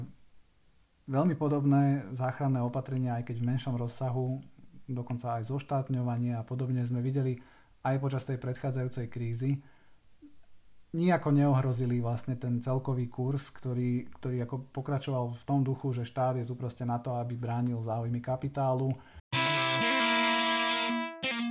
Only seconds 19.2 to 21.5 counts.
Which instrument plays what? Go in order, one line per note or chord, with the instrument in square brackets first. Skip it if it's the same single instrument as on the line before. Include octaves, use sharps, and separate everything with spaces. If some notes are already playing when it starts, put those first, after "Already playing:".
[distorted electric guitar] C3 [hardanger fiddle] E4
[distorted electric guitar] D3
C3
A#3
C4
A#3
C4
A#3